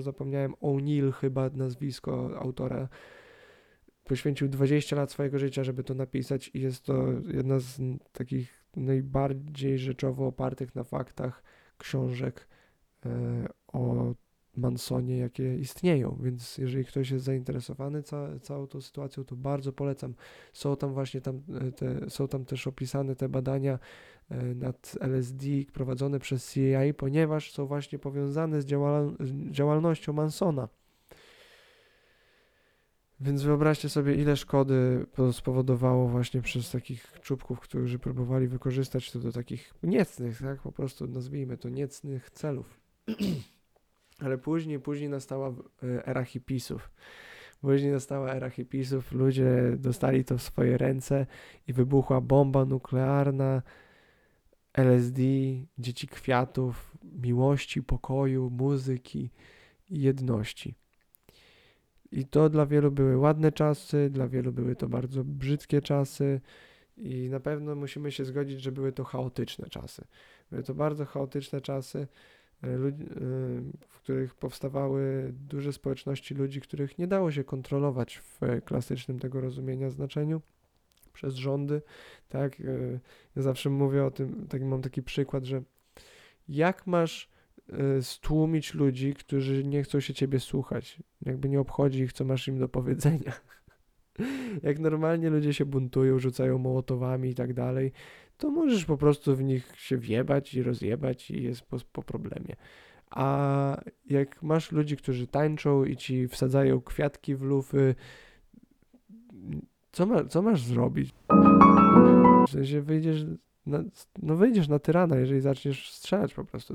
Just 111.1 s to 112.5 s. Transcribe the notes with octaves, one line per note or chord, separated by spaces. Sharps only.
F#2 D#3 G#3 C#4 D#6
D#6
C#6
E6
A2 F#3 B3
B5